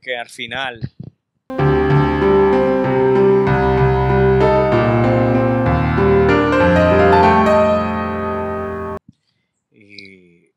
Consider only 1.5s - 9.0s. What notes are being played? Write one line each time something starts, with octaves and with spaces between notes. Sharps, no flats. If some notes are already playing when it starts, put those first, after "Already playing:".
Already playing: C4
D2 G4
D2
G3
C4
C3
G3
C2
C2
G3
D#4 A4
A#2
C4
C4
D#2
G3
D4 A#4
C5
F2
D#5
G3
F5
A5
A3 G5
D#5